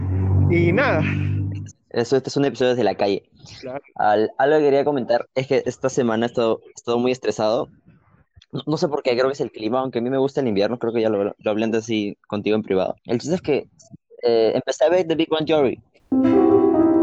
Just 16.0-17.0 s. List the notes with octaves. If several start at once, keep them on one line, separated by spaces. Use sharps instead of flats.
C4
E4
G4
F#4
G4
D#4
E4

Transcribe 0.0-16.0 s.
Y nada, Eso, este es un episodio desde la calle. claro, Al- algo que quería comentar es que esta semana he estado, he estado muy estresado. No, no sé por qué, creo que es el clima, aunque a mí me gusta el invierno, creo que ya lo, lo hablé antes así contigo en privado. El chiste es que eh, empecé a ver The Big Bang Theory.